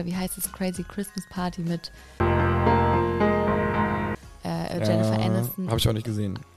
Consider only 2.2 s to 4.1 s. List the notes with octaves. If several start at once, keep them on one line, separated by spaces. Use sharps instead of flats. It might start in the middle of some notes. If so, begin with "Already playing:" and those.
Already playing: F1 F2 F3 A#3
F3
A#3
F3
G#3
G#1
G#2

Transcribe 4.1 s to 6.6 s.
äh, Jennifer Aniston. Habe ich auch nicht gesehen.